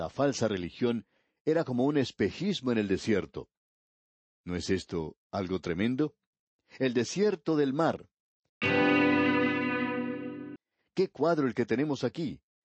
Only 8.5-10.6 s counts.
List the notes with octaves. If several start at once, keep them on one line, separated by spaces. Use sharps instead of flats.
G2 C3 F3 B3